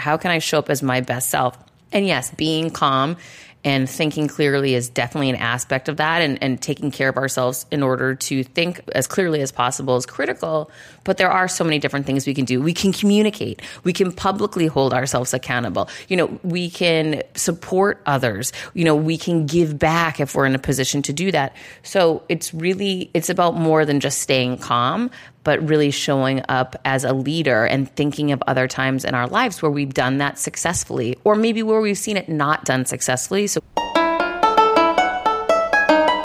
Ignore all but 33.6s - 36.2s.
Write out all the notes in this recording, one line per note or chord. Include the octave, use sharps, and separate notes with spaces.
A#5
E4
F4
A4
A4
E4
F#5
A4
E5
G#5
D#4
B5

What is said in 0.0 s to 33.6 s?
How can I show up as my best self? And yes, being calm and thinking clearly is definitely an aspect of that and, and taking care of ourselves in order to think as clearly as possible is critical. But there are so many different things we can do. We can communicate. We can publicly hold ourselves accountable. You know we can support others. You know we can give back if we're in a position to do that. So it's really it's about more than just staying calm but really showing up as a leader and thinking of other times in our lives where we've done that successfully, or maybe where we've seen it not done successfully, so